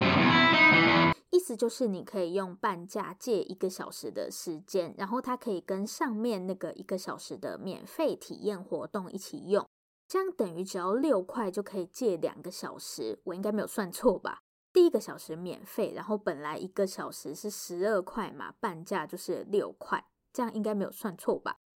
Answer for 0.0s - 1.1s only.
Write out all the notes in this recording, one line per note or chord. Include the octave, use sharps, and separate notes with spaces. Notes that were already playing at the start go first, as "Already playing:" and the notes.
F#2 C3
E2
E4
D#4
E3
E2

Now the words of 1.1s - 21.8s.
意思就是你可以用半价借一个小时的时间，然后它可以跟上面那个一个小时的免费体验活动一起用，这样等于只要六块就可以借两个小时，我应该没有算错吧？第一个小时免费，然后本来一个小时是十二块嘛，半价就是六块，这样应该没有算错吧？